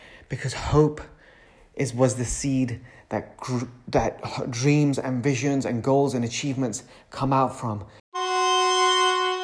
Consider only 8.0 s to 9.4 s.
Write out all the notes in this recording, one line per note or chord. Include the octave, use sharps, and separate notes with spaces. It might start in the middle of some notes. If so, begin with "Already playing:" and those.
F#4 C6